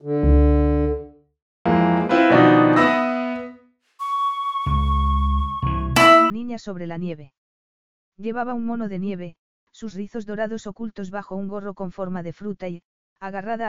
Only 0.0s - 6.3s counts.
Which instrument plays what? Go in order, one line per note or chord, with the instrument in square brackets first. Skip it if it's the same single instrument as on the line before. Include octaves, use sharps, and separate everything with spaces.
[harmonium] D3
[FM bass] C#2
[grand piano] F2 E3 G#3 A#3
C4 E4 F4 B4
B2 D#3 F3 D4 D#4 F#4
B3 E5 B5 D#6 E6 A#6
[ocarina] C#6
[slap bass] C#2
C2 E3
[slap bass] A#3 [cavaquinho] E4 [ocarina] E5